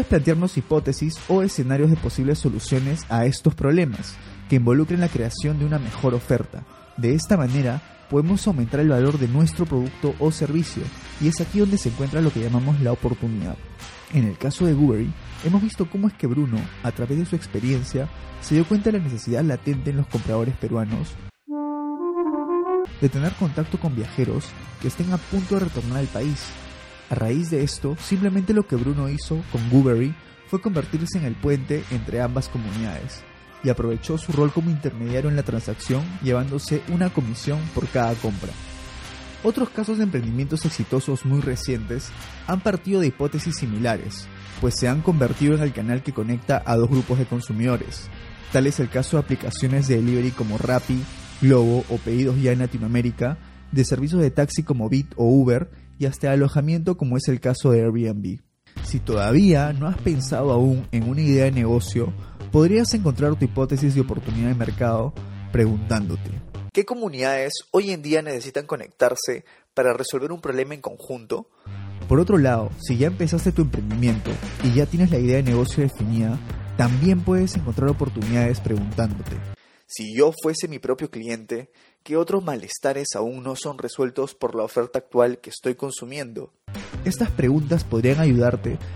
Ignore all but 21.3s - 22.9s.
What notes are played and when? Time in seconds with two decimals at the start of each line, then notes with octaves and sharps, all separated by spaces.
21.48 D4
21.98 F4
22.14 F4
22.24 D#4
22.30 D4
22.46 F4
22.63 F#4